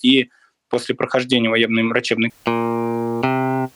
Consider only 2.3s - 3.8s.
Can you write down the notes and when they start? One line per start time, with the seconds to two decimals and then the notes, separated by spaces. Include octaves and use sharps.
2.47 A#2
3.23 C3